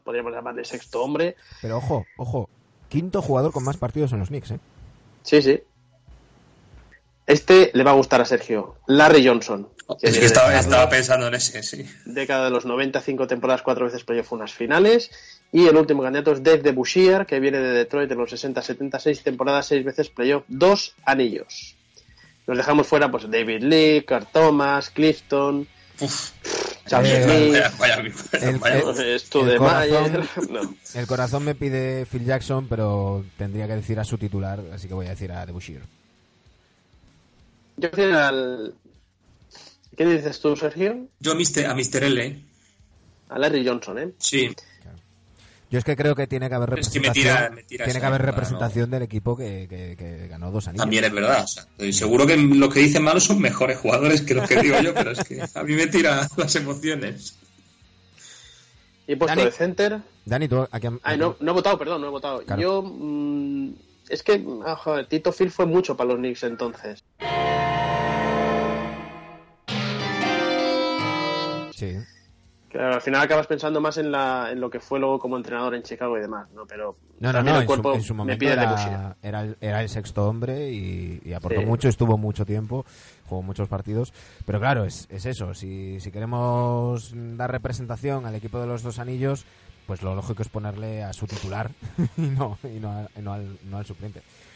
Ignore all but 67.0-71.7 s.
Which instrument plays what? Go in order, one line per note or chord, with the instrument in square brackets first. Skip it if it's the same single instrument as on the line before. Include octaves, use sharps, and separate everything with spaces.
[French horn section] D2 [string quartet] E3 G#3 F4 [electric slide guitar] G#4 F5 [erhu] A#5
[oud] C3 G#3 B4 [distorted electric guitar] G3 A#3
[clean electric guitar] G#2 G3 [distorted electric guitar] D5
[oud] C4 F4 F#4 [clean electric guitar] D#4 F5 G5
[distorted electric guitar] E4
[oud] A#2 D#3 F3